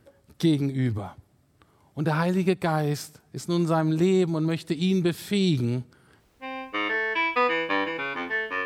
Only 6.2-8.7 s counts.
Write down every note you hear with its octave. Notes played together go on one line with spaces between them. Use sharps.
C4
G#2
A3
E4
B3
E3
G2
E3
C#3
F2
A3
F#2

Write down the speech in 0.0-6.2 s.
gegenüber. Und der Heilige Geist ist nun in seinem Leben und möchte ihn befähigen,